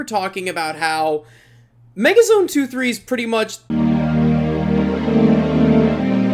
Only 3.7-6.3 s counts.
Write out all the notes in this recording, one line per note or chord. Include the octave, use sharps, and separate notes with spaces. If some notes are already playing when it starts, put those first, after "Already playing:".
Already playing: D#2 D#3 G3 A#3
A3 C4
A#2 G3 C4 D#4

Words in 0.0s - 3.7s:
talking about how Megazone 2 3 is pretty much